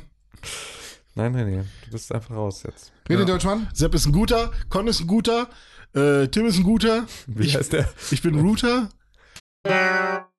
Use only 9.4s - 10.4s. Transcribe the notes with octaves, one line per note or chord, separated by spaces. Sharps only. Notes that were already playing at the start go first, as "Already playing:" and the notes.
F#3 G3